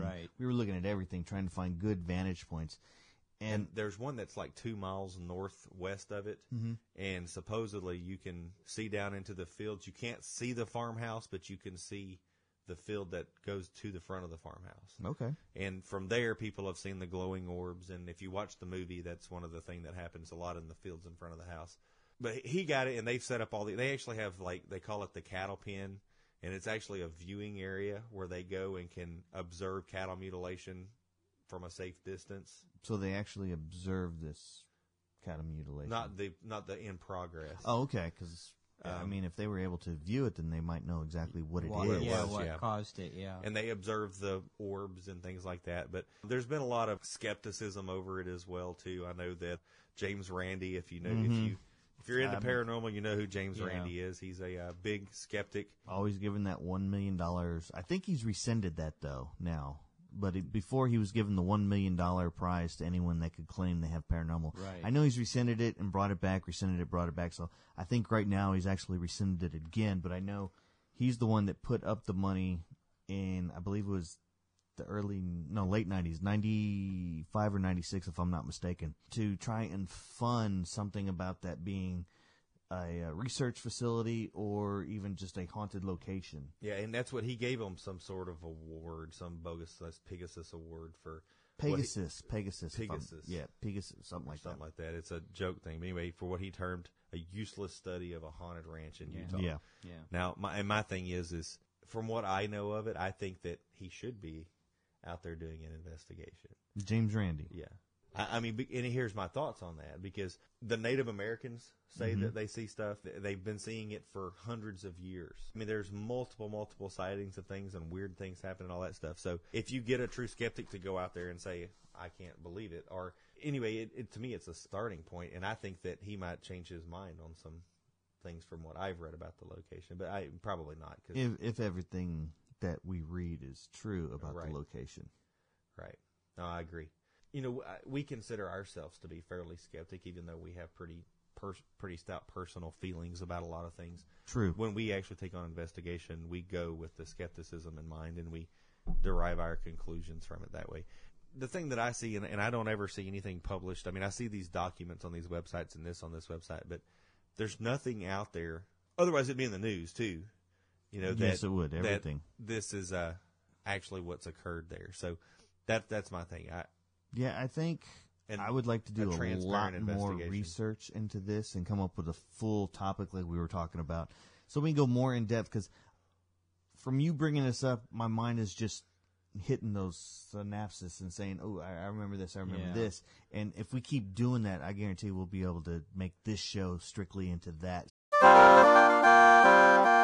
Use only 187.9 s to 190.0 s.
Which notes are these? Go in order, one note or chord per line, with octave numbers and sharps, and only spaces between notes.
D5
G3 C4 F4 C5
A#4
C5
A#3 D4 F4 D5
G5
F5
A#3 F4 G5
G3 C4 F4
A#3 F4 G5